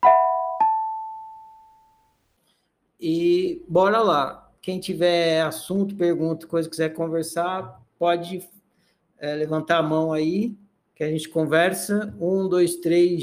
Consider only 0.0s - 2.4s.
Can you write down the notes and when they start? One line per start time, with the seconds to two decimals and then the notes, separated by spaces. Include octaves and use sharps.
0.03 E5 F#5 B5
0.60 A5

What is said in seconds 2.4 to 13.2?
e bora lá. Quem tiver assunto, pergunta, coisa quiser conversar, pode é, levantar a mão aí, que a gente conversa. Um, dois, três,